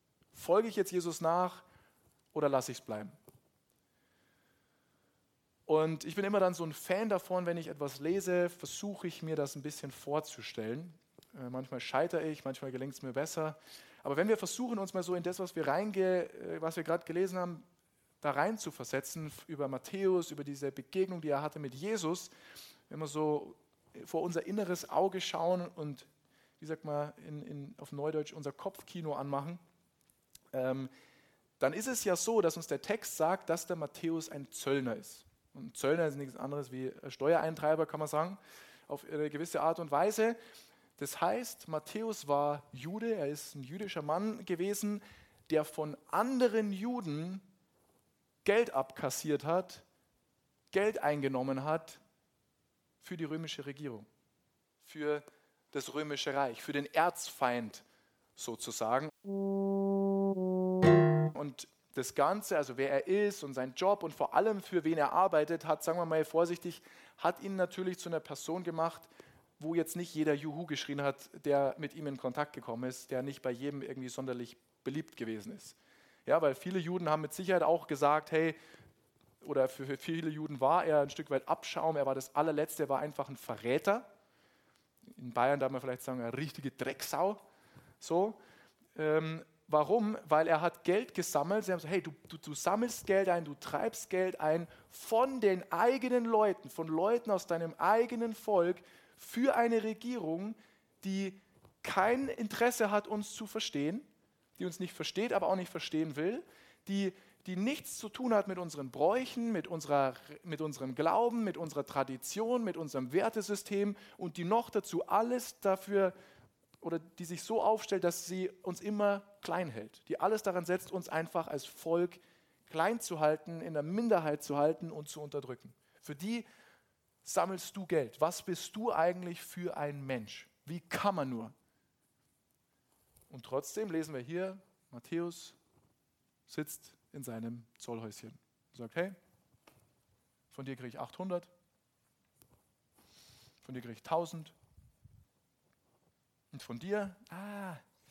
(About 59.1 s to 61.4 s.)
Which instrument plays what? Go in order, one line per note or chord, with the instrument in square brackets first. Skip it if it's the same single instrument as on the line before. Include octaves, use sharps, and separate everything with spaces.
[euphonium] G3
F#3
[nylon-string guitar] D#3 F4 E5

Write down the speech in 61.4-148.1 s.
Und das Ganze, also wer er ist und sein Job und vor allem für wen er arbeitet, hat, sagen wir mal vorsichtig, hat ihn natürlich zu einer Person gemacht, wo jetzt nicht jeder Juhu geschrien hat, der mit ihm in Kontakt gekommen ist, der nicht bei jedem irgendwie sonderlich beliebt gewesen ist. Ja, weil viele Juden haben mit Sicherheit auch gesagt, hey, oder für viele Juden war er ein Stück weit Abschaum, er war das allerletzte, er war einfach ein Verräter. In Bayern darf man vielleicht sagen, eine richtige Drecksau. So. Ähm, warum? Weil er hat Geld gesammelt. Sie haben gesagt, hey, du, du, du sammelst Geld ein, du treibst Geld ein von den eigenen Leuten, von Leuten aus deinem eigenen Volk für eine Regierung, die kein Interesse hat, uns zu verstehen, die uns nicht versteht, aber auch nicht verstehen will, die die nichts zu tun hat mit unseren Bräuchen, mit, unserer, mit unserem Glauben, mit unserer Tradition, mit unserem Wertesystem und die noch dazu alles dafür oder die sich so aufstellt, dass sie uns immer klein hält, die alles daran setzt, uns einfach als Volk klein zu halten, in der Minderheit zu halten und zu unterdrücken. Für die sammelst du Geld. Was bist du eigentlich für ein Mensch? Wie kann man nur? Und trotzdem lesen wir hier, Matthäus sitzt in seinem Zollhäuschen. Und sagt, hey, von dir kriege ich 800, von dir kriege ich 1000 und von dir, ah,